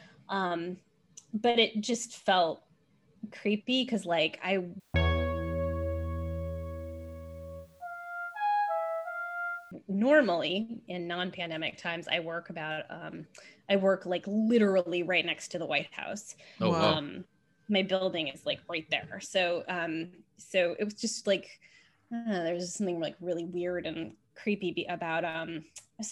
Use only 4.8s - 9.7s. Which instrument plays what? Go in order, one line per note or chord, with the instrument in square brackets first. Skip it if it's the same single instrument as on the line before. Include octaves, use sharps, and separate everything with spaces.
[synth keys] E2 C#5
[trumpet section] F5
G#5
E5
F5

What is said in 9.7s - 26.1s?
normally in non-pandemic times i work about um i work like literally right next to the white house. Oh, Wow. um my building is like right there. So um so it was just like I don't know, there's something like really weird and creepy be- about um i was